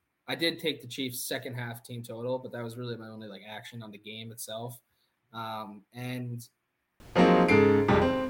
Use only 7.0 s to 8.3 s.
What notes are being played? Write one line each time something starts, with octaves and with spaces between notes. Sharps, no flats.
F3 F#3 G#3 A#3 C4 D#4
G#2 C#3 A4 C7 D7
G#1 F2 C3 G3 G#3
C4